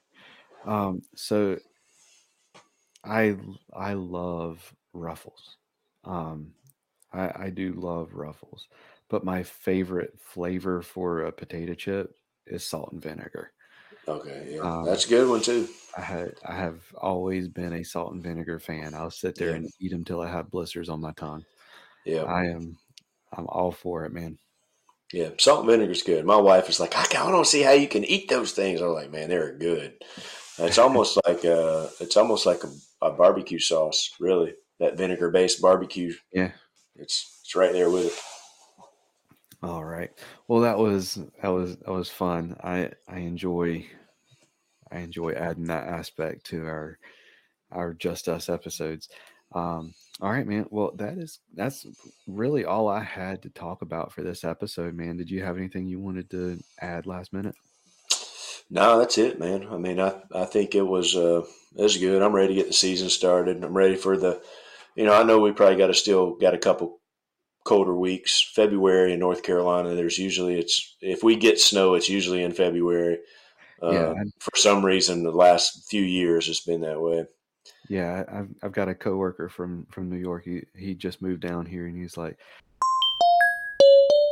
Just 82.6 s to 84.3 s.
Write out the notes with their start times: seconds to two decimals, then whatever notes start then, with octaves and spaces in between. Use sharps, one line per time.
82.82 C6
83.02 G7
83.21 F5
83.41 G#6
83.80 C#5
84.10 D5